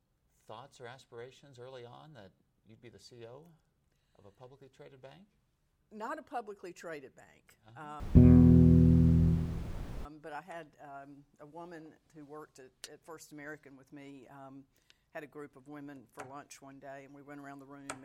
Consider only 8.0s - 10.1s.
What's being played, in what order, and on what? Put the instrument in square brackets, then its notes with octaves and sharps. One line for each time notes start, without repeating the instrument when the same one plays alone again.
[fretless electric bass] E2 B2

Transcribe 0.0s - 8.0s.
thoughts or aspirations early on that you'd be the CEO of a publicly traded bank? not a publicly traded bank, uh-huh.